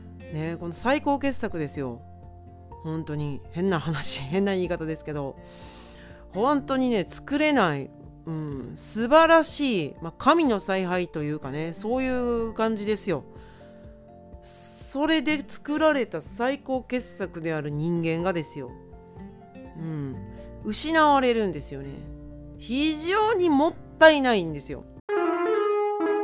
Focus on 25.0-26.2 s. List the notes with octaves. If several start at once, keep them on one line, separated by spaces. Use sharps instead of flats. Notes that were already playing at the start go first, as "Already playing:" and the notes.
G#4
F4
E4
F4
A4
G#4
E4
G#4